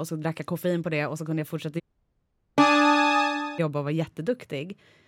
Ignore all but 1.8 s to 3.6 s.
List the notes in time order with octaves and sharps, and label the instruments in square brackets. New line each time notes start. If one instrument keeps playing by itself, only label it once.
[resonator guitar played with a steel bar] D4 [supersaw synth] G#5 A5 D#6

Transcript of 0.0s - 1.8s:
och så drack jag koffein på det och så kunde jag fortsätta